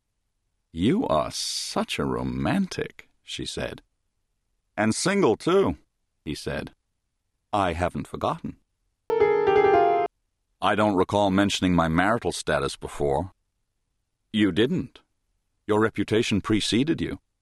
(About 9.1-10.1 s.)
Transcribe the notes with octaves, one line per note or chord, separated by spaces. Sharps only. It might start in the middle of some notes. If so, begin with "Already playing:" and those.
Already playing: A4 A#4
G#4
G4
G#4
G4
F4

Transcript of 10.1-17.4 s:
I don't recall mentioning my marital status before. You didn't. Your reputation preceded you.